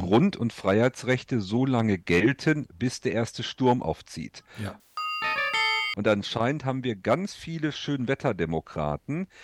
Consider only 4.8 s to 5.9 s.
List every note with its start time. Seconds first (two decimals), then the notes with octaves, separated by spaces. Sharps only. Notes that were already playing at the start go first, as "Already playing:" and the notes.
4.97 D#6
5.22 A4 D#5
5.36 C#5 D5
5.54 A4 C7 C#7 G7